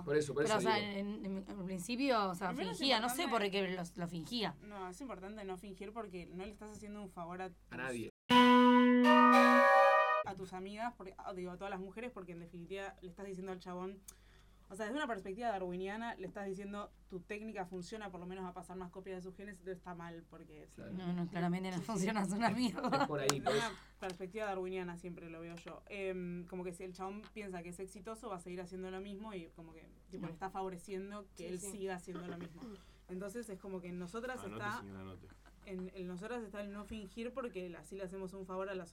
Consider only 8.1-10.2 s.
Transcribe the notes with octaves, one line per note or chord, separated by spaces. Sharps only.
B3 B5
B4 D5 D#5 A#5
C#5 G5